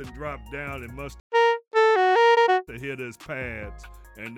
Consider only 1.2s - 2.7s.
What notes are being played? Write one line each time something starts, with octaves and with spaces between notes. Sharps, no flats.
A#4
A4
F#4
A#4
A#4
F#4